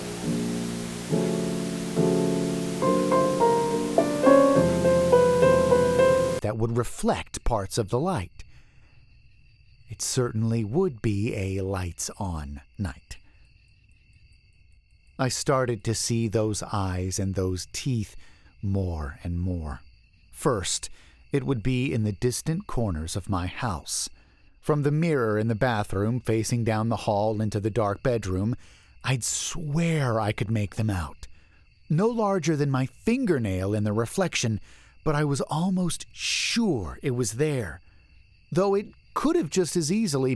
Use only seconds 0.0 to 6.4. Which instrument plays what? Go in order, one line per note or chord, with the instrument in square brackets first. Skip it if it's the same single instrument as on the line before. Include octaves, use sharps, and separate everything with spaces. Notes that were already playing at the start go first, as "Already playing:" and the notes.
Already playing: [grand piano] A#1 A#2 F3 G#3
A#1 A#2 F3 G#3
C#3 F3 A3 C#4 F#4
C#3 F3 A3 C#4 F#4
[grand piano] D3 F#3 A#3 [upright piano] C5 C6
[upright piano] C5 C6
A#4 A#5
[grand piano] D3 F#3 A#3
[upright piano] D4 D5
C5
C#4 C#5
[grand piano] E1 E2 C3 F3 [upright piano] C5
[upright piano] C5
B4
[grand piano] E1 E2 C3 F3 [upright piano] C5
[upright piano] B4
C5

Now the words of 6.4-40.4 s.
that would reflect parts of the light. It certainly would be a lights on night. I started to see those eyes and those teeth more and more. First, it would be in the distant corners of my house. From the mirror in the bathroom facing down the hall into the dark bedroom, I'd swear I could make them out. No larger than my fingernail in the reflection, but I was almost sure it was there. Though it could have just as easily